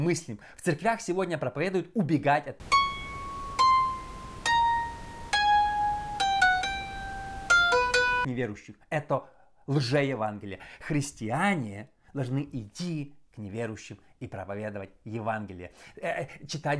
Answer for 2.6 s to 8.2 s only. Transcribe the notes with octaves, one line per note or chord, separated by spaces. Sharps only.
C#6
C6
A#5
G#5
G5
F#5
G5
F5
B4
B4